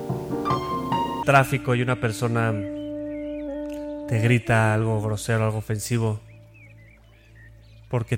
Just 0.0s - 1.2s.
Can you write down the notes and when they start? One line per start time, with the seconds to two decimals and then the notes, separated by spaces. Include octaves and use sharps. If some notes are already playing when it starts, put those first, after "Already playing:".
Already playing: D3 A#3 D4 G4
0.09 D2
0.30 D3 A#3 D4 G4
0.45 D6
0.50 D2 C6
0.71 C3 F3 A#3
0.91 D2 A#5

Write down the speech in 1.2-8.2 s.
tráfico y una persona te grita algo grosero, algo ofensivo, porque